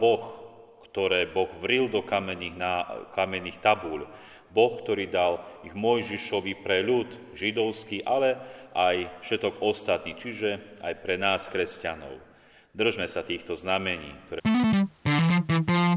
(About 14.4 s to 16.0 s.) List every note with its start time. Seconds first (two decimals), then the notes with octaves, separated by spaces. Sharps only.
14.46 A3
14.54 B3
14.64 A3
14.73 G3
15.06 D3
15.19 E3
15.30 F3
15.50 E3
15.69 F3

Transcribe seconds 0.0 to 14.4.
Boh, ktoré Boh vril do kamenných, kamenných tabúľ Boh, ktorý dal ich Mojžišovi pre ľud židovský, ale aj všetok ostatný, čiže aj pre nás, kresťanov. Držme sa týchto znamení, ktoré